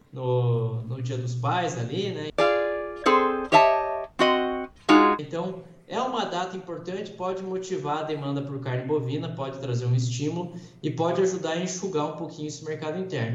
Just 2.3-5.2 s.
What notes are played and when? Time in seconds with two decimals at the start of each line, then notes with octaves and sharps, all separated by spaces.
2.38 F4 G#4 D5
3.06 C4 G#4 A4 C5
3.52 G4 C#5 D#5 E5 A5
4.19 C4 F#4 D#5
4.89 G#3 D#4 F4 F#4 G#4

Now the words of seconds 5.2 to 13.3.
Então é uma data importante, pode motivar a demanda por carne bovina, pode trazer um estímulo e pode ajudar a enxugar um pouquinho esse mercado interno.